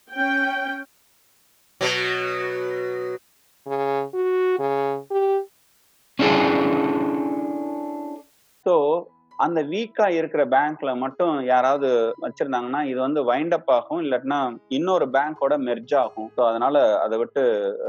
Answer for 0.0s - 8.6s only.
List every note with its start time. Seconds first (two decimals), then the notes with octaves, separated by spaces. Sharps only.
0.13 C#4 G5
1.81 B2 F#3
3.67 C#3
4.14 F#4
4.59 C#3
5.11 G4
6.19 C#4 D4 E4 G#4 A4